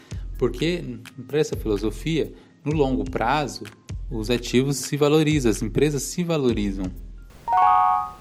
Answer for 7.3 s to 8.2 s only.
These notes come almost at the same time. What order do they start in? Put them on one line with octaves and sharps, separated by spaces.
A#5 F#5 C#6 G#5 D#6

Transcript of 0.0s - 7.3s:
porque para essa filosofia, no longo prazo, os ativos se valorizam, as empresas se valorizam.